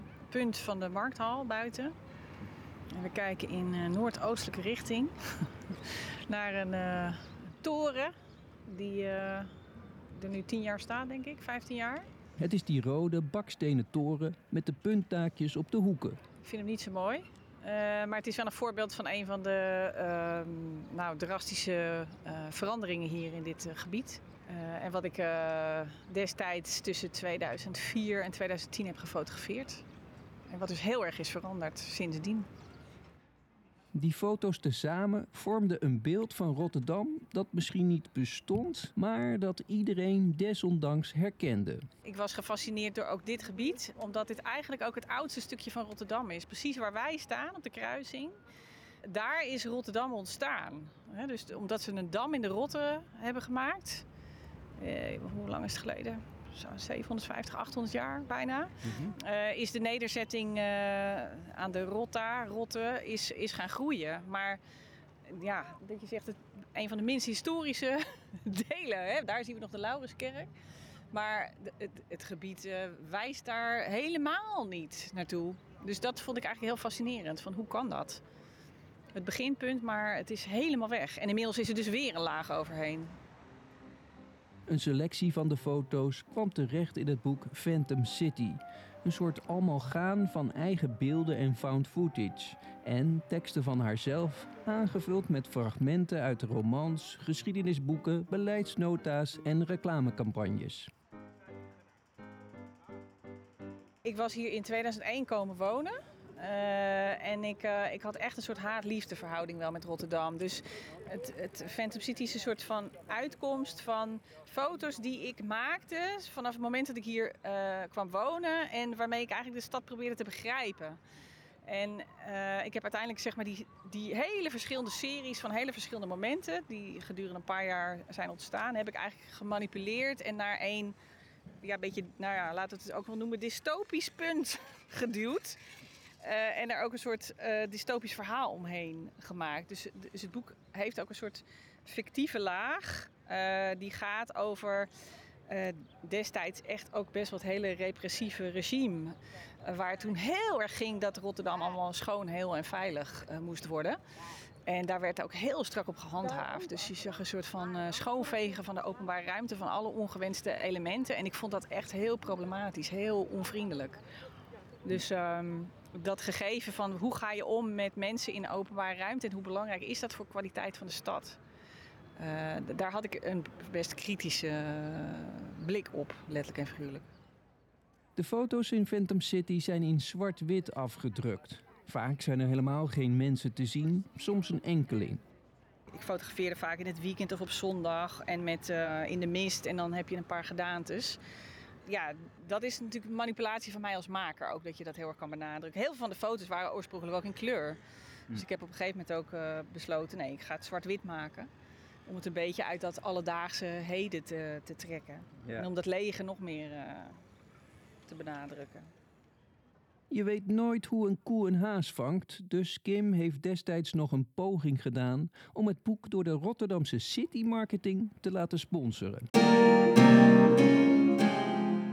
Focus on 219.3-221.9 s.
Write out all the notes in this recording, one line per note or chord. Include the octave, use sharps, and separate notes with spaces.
D#3 G3 A#3 F4 A#4
C3 D#3 G3 A#3 D#4
G#3 C#4 F4
C3 F3 G#3 D#4 G4